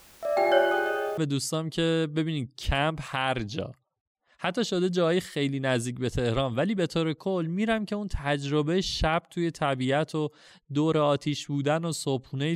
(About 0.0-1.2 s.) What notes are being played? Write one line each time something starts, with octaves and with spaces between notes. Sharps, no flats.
D5 E5
F4 G4 G5 G#5
C#5 F#6
G#4 G5 D#6
D#5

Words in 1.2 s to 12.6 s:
به دوستام که ببینید کمپ هر جا. حتی شده جایی خیلی نزدیک به تهران ولی به طور کل میرم که اون تجربه شب توی طبیعت و دور آتیش بودن و صبحونه